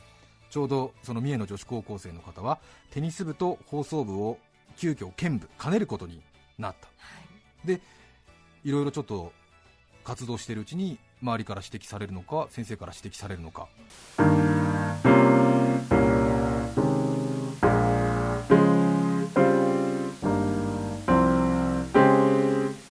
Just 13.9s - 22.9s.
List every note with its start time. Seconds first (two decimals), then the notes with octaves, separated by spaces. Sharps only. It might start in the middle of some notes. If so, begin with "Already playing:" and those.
14.18 G2 D#3 A#3
15.05 C3 G3 A#3 C#4 F4
15.91 C2 A#2 G3 A#3 C#4
16.77 C3 D#3 G#3 C#4 G4
17.63 A#1 A#2 G#3
18.50 C#3 F3 G#3
19.36 C#3 G3 C4 F4 C5
20.22 G#1 G2 G3 A#3 D#4
21.08 C2 C3 F3 C4
21.94 C#3 G#3 C4 G4